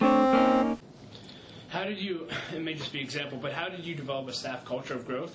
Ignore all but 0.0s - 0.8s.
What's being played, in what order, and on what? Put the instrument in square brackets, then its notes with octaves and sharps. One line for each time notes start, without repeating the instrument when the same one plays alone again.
[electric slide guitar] A3 D4 C#5 [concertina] C4
[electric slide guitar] A#3 C#4 D#4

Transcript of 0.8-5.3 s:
How did you? It may just be example, but how did you develop a staff culture of growth?